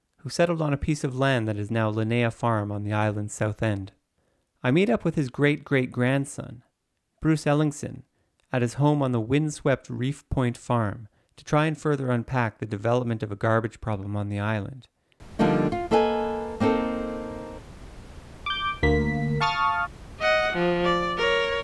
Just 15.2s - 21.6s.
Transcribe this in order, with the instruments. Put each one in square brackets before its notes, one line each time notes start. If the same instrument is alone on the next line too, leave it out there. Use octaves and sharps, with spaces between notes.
[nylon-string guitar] D3 F3 G3 A#3 D4 D#4
F4
A#3 A4 B4 D#5 F5 G#5
A#3 C4 D#4 A4
[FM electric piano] D6 G6
D2 A#3 B6
F5 A5 C#6 D#6 F6 A6
[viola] D#5 F#5
F3
D5
A#4 C#5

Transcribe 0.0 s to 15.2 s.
who settled on a piece of land that is now Linnea Farm on the island's south end. I meet up with his great great grandson, Bruce Ellingson, at his home on the windswept Reef Point Farm to try and further unpack the development of a garbage problem on the island,